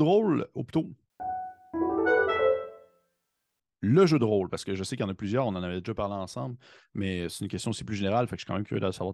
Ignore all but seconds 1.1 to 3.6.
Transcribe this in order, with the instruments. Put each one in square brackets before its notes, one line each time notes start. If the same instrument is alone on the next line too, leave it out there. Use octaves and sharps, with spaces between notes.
[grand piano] F#5
E4
F#4
G4
A4
[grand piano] B4 [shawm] F#5
[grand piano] G4
[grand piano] A4 [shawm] E5
[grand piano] C5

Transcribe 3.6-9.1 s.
le jeu de rôle, parce que je sais qu'il y en a plusieurs, on en avait déjà parlé ensemble, mais c'est une question aussi plus générale, fait que je suis quand même curieux de savoir